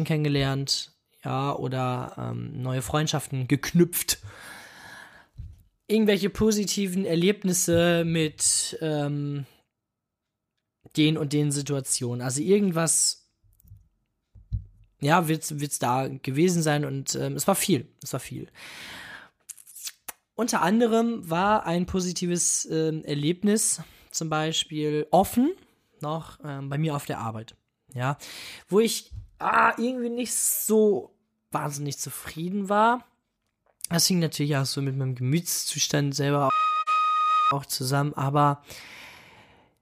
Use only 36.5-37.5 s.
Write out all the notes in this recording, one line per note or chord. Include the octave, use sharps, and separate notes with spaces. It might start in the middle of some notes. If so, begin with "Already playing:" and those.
Already playing: D#6
D#6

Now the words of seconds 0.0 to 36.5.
kennengelernt, ja, oder ähm, neue Freundschaften geknüpft. Irgendwelche positiven Erlebnisse mit ähm, den und den Situationen. Also irgendwas ja, wird's, wird's da gewesen sein und ähm, es war viel, es war viel. Unter anderem war ein positives ähm, Erlebnis zum Beispiel offen noch ähm, bei mir auf der Arbeit, ja, wo ich ah, irgendwie nicht so wahnsinnig zufrieden war. Das hing natürlich auch so mit meinem Gemütszustand selber